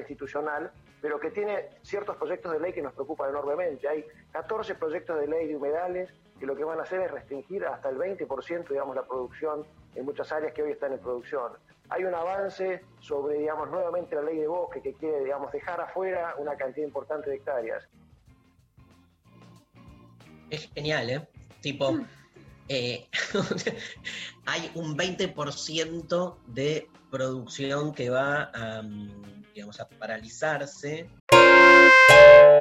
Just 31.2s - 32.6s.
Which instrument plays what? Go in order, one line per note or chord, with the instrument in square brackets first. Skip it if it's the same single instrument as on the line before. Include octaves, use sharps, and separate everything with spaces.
[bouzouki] C#4 F4 A#4 [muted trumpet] C5
[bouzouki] D3 E5 G#5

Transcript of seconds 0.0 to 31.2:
institucional, pero que tiene ciertos proyectos de ley que nos preocupan enormemente. Hay 14 proyectos de ley de humedales que lo que van a hacer es restringir hasta el 20%, digamos, la producción en muchas áreas que hoy están en producción. Hay un avance sobre, digamos, nuevamente la ley de bosque que quiere, digamos, dejar afuera una cantidad importante de hectáreas. Es genial, ¿eh? Tipo, eh, hay un 20% de producción que va a, digamos, a paralizarse